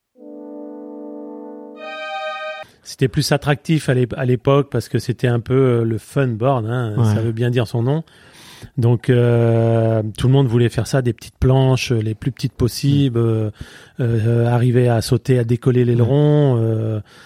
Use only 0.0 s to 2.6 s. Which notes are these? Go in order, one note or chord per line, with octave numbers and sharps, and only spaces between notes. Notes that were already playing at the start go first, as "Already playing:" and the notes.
A3 B3 D4
D#5 G5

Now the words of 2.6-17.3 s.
c'était plus attractif à l'ép- à l'époque parce que c'était un peu euh, le funboard, hein, Ouais. ça veut bien dire son nom. Donc euh, tout le monde voulait faire ça, des petites planches, euh, les plus petites possibles, euh, euh, arriver à sauter, à décoller l'aileron, euh,